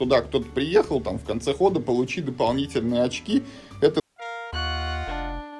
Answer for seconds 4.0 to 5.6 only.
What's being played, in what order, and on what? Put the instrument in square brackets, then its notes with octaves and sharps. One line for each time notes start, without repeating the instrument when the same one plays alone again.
[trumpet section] A#4 F5
[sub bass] D#2 [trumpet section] F4 D#5 F#5 [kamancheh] C#6 F#6
[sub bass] F1 [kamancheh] D4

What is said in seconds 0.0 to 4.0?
туда кто-то приехал, там в конце хода получи дополнительные очки, это